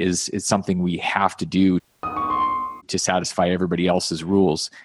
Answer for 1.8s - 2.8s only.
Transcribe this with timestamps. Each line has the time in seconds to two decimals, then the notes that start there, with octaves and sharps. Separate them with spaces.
2.03 D#6
2.16 C#6
2.30 C6